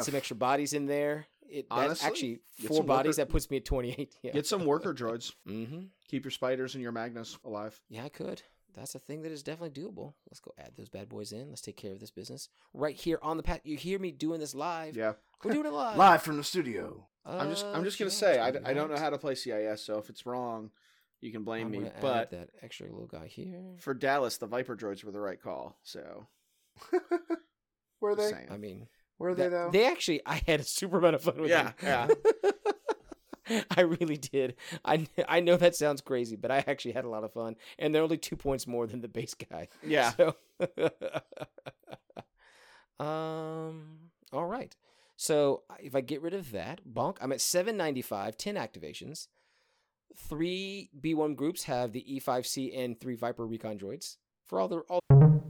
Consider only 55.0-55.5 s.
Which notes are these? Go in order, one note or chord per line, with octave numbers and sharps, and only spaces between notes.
C#3
D#3